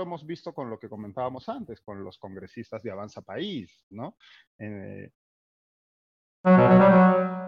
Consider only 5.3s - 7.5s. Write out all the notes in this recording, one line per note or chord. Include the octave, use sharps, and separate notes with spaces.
F#3
B2
F#3
G3
F#3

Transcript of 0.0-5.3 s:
hemos visto con lo que comentábamos antes, con los congresistas de Avanza País, ¿no? Eh,